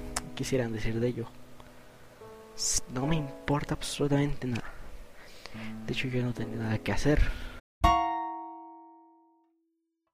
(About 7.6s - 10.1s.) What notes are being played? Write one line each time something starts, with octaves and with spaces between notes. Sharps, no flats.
E4 F5 F#5 A#5 C#6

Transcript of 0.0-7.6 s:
quisieran decir de ello. No me importa absolutamente nada. De hecho, yo no tenía nada que hacer